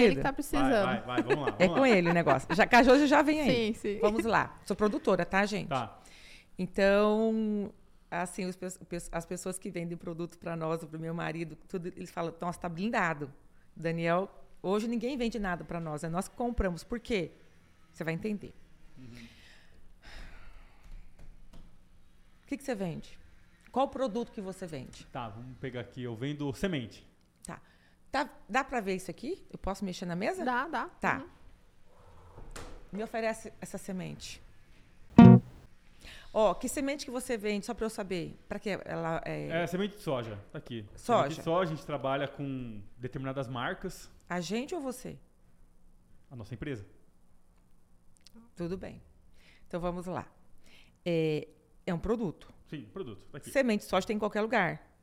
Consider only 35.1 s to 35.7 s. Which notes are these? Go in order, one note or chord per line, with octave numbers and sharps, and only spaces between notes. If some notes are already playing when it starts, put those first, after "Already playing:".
B2 F#3 A#3